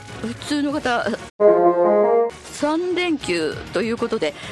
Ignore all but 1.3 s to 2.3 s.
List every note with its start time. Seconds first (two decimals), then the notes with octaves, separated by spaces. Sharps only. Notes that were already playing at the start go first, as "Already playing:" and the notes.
1.40 G#3
1.47 F3
1.65 F3
1.84 G#3
2.03 A#3